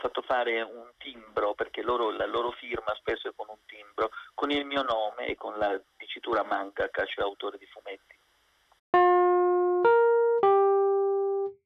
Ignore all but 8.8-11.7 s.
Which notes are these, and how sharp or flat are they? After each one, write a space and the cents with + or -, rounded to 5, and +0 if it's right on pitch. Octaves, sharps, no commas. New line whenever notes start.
F4 +40
A#4 +5
G4 +10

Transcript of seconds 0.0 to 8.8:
fatto fare un timbro, perché loro, la loro firma spesso è con un timbro, con il mio nome e con la dicitura mangaka, cioè autore di fumetti.